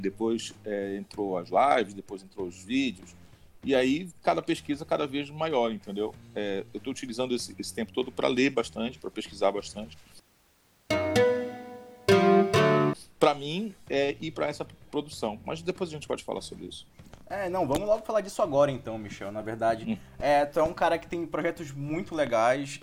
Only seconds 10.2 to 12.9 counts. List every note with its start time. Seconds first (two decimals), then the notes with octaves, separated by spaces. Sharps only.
10.90 F#2 D#4
11.16 B3
12.09 F3 G3
12.54 D3 F#3 A3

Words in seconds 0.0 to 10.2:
depois é, entrou as lives, depois entrou os vídeos, e aí, cada pesquisa cada vez maior, entendeu? É, eu estou utilizando esse, esse, tempo todo para ler bastante, para pesquisar bastante,